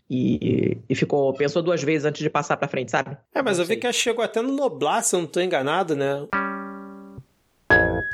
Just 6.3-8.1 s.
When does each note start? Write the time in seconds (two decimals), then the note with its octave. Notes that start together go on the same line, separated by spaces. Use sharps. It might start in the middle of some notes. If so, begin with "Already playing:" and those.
6.33 G3 C#4
7.70 A1 F2 G#6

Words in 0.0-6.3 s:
E, e ficou. Pensou duas vezes antes de passar pra frente, sabe? É, mas eu vi que chegou até no Noblar, se eu não tô enganado, né?